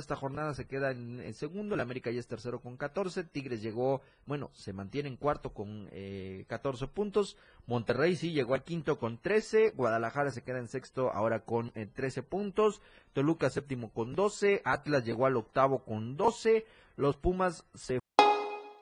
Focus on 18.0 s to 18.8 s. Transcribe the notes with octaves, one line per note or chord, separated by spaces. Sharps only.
G#4